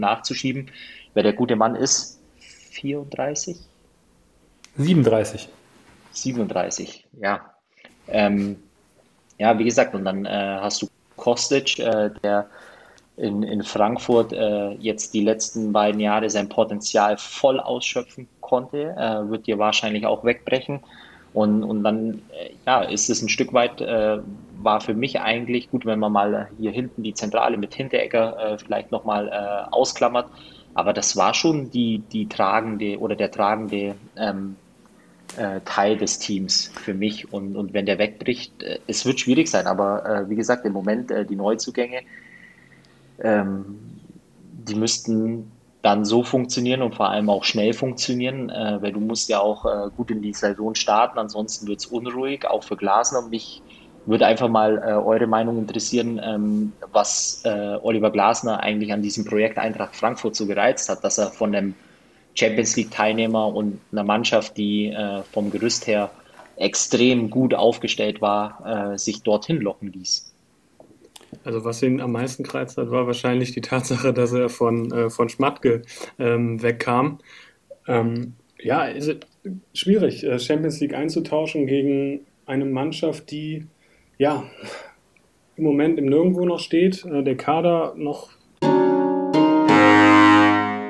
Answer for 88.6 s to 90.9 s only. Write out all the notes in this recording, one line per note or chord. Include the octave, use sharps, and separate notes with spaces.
F#3 C#4 D4
D#4 A#4 C6
G#2 G#3 C4 A#4